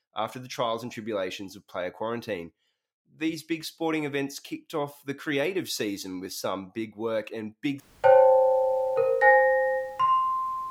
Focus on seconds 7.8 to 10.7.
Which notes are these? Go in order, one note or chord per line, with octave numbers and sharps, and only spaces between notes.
C5 C#5 G5 A5
A#4 C5
C5 G#5 A#6
C6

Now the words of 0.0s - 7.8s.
after the trials and tribulations of player quarantine. These big sporting events kicked off the creative season with some big work and big